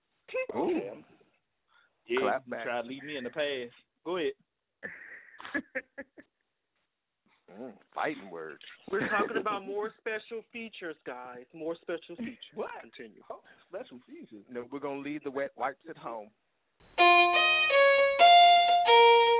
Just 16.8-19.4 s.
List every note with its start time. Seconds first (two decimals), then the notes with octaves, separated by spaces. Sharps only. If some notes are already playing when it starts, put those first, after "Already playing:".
16.97 F4
17.33 D#5
17.71 C#5
18.19 F5
18.85 A#4